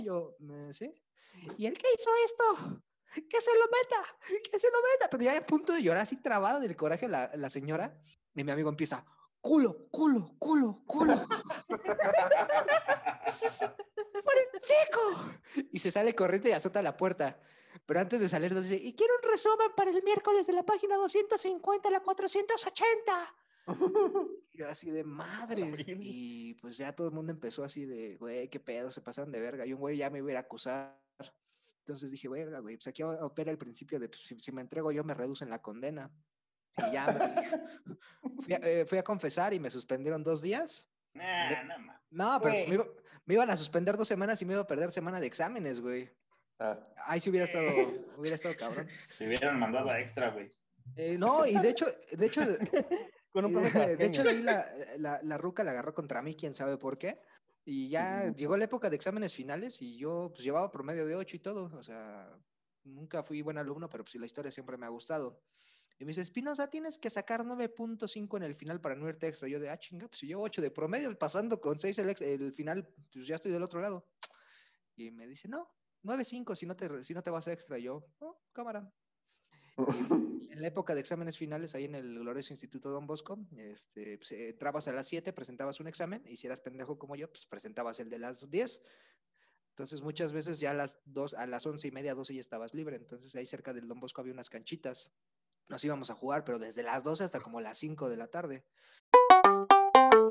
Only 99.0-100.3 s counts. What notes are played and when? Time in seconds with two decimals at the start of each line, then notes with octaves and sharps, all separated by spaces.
99.14 B4
99.30 F#4
99.44 G3
99.71 G4
99.95 C4
100.12 A3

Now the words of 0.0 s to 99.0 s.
Y yo, "Eh, ¿sí? ¿Y el que hizo esto? Que se lo meta, que se lo meta. Pero ya a punto de llorar, así trabada del coraje la, la señora. Y mi amigo empieza, culo, culo, culo, culo. ¡Por el chico! Y se sale corriendo y azota la puerta. Pero antes de salir nos dice, y quiero un resumen para el miércoles de la página 250 a la 480. Y yo así de madres. Y pues ya todo el mundo empezó así de, güey, qué pedo, se pasaron de verga. Y un güey ya me iba a ir a acusar. Entonces dije, verga, güey, pues aquí opera el principio de, pues, si, si me entrego yo, me reducen la condena. Y ya me- fui, a, eh, fui a confesar y me suspendieron dos días. Nah, no. No, pero me, iba- me iban a suspender dos semanas y me iba a perder semana de exámenes, güey. Ah, Ahí sí hubiera estado, hubiera estado cabrón. Te hubieran mandado a extra, güey. Eh, no, y de hecho, de hecho, Con un profe Eh, de hecho, de ahí la, la, la ruca la agarró contra mí, quién sabe por qué. Y ya llegó la época de exámenes finales y yo pues, llevaba promedio de 8 y todo. O sea, nunca fui buen alumno, pero pues la historia siempre me ha gustado. Y me dice, Espinosa, tienes que sacar 9.5 en el final para no irte extra. Yo de, ah, chinga, pues si llevo 8 de promedio, pasando con 6 el, ex- el final, pues ya estoy del otro lado. Y me dice, no, 9.5 si no te, si no te vas extra. Y yo, "Oh, cámara. En la época de exámenes finales, ahí en el glorioso Instituto Don Bosco, este, pues, eh, entrabas a las 7, presentabas un examen, y si eras pendejo como yo, pues presentabas el de las 10. Entonces, muchas veces ya a las, dos, a las 11 y media, 12 ya estabas libre. Entonces, ahí cerca del Don Bosco había unas canchitas. Nos íbamos a jugar, pero desde las 12 hasta como las 5 de la tarde.